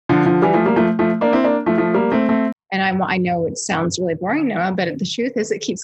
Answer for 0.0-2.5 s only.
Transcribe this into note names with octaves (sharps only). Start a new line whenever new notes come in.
D3 F3
D3 F3
E3 G3
F3 A3
G3 A#3
F3 A3
F3 A3
A#3 D4
C4 E4
A#3 D4
F3 A3
F3 A3
G3 A#3
A3 C4
A3 C4